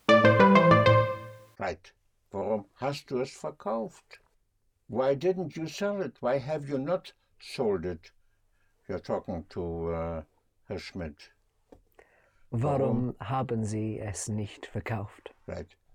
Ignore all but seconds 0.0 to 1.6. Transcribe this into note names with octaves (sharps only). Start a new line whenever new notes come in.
A2 D5
A2 C5
G3 B4
E3 C5
A2 D5
A2 C5